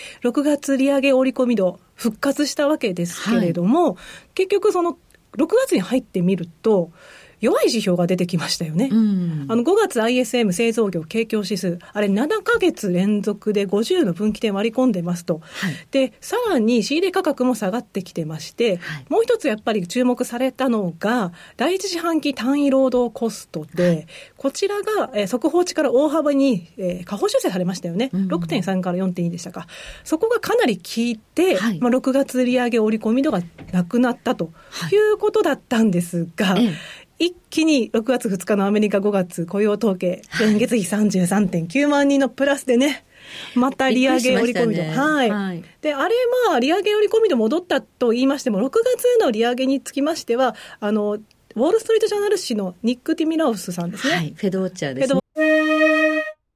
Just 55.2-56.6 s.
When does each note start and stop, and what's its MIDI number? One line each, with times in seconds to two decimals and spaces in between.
55.37 56.18 63
55.37 56.27 75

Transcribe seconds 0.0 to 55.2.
6月利上げ織り込み度復活したわけですけれども、はい、結局その 6月に入ってみると、弱い指標が出てきましたよね。うん、あの5月 ISM 製造業景況指数、あれ7か月連続で50の分岐点割り込んでますと。はい、で、さらに仕入れ価格も下がってきてまして、はい、もう一つやっぱり注目されたのが、第一四半期単位労働コストで、はい、こちらが、えー、速報値から大幅に、えー、下方修正されましたよね。うん、6.3から4.2でしたか。そこがかなり効いて、はい、まあ、6月利上げ織り込み度が なくなったということだったんですが、一気に6月2日のアメリカ5月雇用統計、前月比33.9万人のプラスでね、また利上げ織り込み度、ね、はい、はい、であれ、まあ、利上げ織り込み度戻ったと言いましても、6月の利上げにつきましては、あの ウォール・ストリート・ジャーナル紙のニック・ティミラウスさんですね。はい、フェドウォッチャーですね。